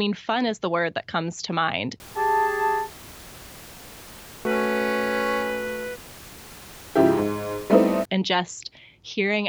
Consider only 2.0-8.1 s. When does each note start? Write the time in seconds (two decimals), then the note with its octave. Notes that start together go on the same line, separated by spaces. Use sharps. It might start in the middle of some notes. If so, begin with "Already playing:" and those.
2.16 G4 G#4 A5
4.45 A3 C#4 F#4 B4
6.95 G#2 C#3 F3 D#4 E4 G4
7.17 G#2
7.70 G3 A3 B3 C4 D#4 E4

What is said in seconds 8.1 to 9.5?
and just hearing